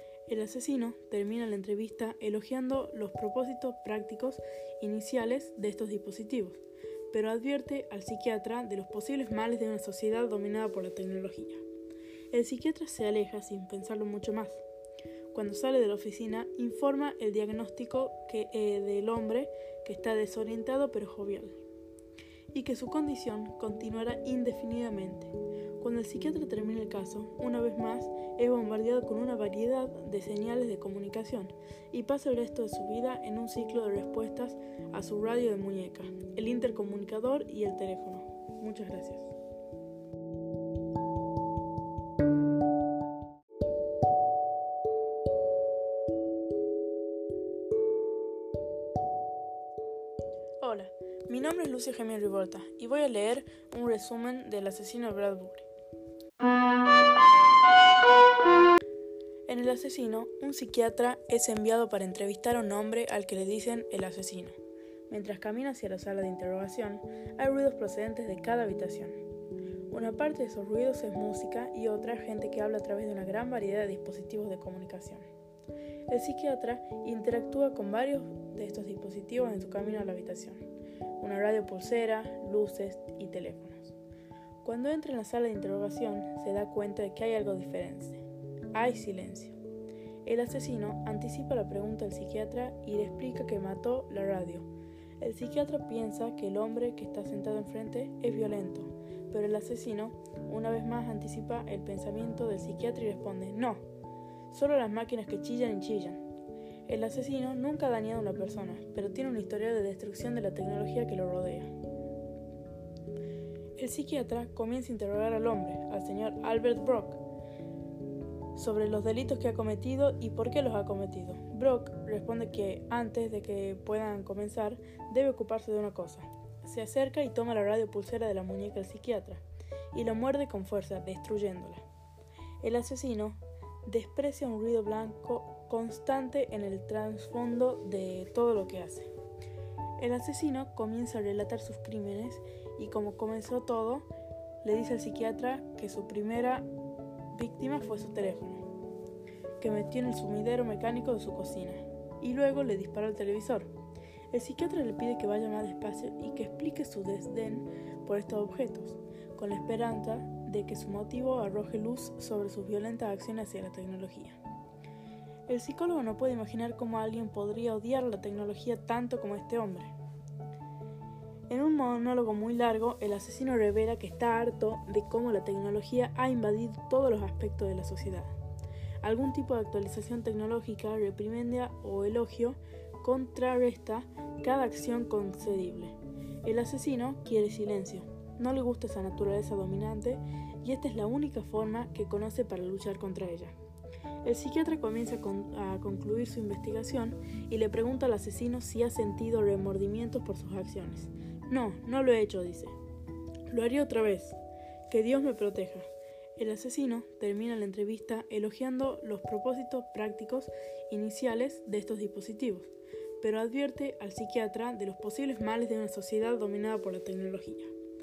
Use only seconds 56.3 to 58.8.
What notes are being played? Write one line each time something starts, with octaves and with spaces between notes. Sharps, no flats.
B3
D5
C6
F#5
B4
F4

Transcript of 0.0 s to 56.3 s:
El asesino termina la entrevista elogiando los propósitos prácticos iniciales de estos dispositivos, pero advierte al psiquiatra de los posibles males de una sociedad dominada por la tecnología. El psiquiatra se aleja sin pensarlo mucho más. Cuando sale de la oficina, informa el diagnóstico que, eh, del hombre que está desorientado pero jovial y que su condición continuará indefinidamente. Cuando el psiquiatra termina el caso, una vez más es bombardeado con una variedad de señales de comunicación y pasa el resto de su vida en un ciclo de respuestas a su radio de muñeca, el intercomunicador y el teléfono. Muchas gracias. Lucio Gemio Rivolta y voy a leer un resumen del asesino Bradbury.